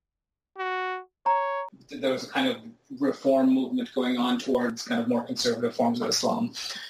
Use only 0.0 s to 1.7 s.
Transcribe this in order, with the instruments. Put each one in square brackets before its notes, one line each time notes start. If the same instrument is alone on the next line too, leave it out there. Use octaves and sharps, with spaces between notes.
[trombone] F#4
[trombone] C#5 [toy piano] A#5